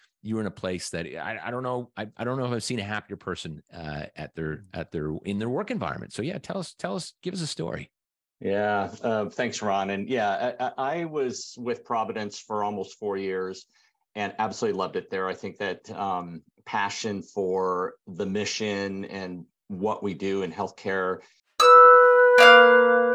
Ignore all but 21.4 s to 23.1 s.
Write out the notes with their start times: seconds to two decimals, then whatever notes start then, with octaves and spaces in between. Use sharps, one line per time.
21.60 B4 E6
22.38 A#3 F5 F#6